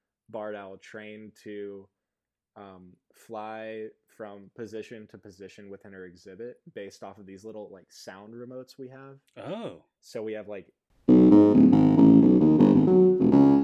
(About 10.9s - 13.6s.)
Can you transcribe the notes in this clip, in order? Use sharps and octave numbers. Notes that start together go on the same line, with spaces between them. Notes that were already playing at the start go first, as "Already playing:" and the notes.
B1
G#2
D1
G#1
A1
B1
D#2
G1
G#1
F#3
F1
C#2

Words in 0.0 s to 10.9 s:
barred owl trained to um, fly from position to position within her exhibit based off of these little like sound remotes we have. Oh, So we have like